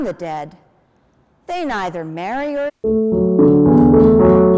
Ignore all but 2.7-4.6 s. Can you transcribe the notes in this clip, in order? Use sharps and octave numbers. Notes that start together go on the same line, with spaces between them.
A3
F#3
D3
E2
A3
F#3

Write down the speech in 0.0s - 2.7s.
the dead, they neither marry or